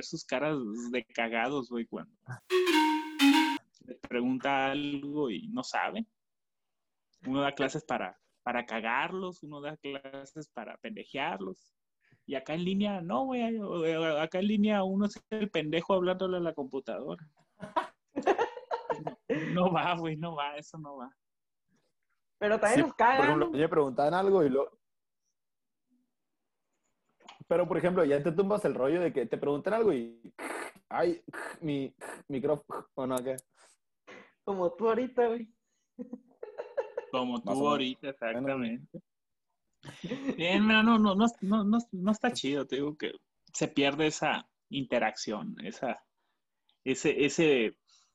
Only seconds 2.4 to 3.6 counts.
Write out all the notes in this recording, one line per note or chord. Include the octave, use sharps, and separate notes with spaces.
F#4
F4
D#4
C#4
D#4